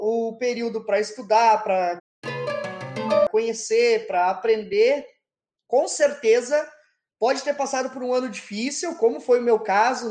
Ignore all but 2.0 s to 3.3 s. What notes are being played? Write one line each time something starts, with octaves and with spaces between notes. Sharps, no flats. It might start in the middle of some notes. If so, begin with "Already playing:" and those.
C#3 F4 B4
C#5 D5
F#3
C3
A3 C5
G#2 D5 D#5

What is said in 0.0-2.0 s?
o período para estudar, para